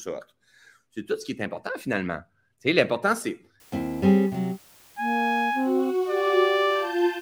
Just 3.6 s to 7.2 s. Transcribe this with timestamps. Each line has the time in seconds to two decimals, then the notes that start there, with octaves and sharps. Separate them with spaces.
3.72 D#2 C4 E4
4.02 G3 C4 C#4 G#4
4.32 C3 F#3
4.99 A#3 G#5
5.54 C4 F#4
6.09 G4 D5
6.63 F4 A5 G6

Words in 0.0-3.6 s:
ça hot. C'est tout ce qui est important, finalement. L'important, c'est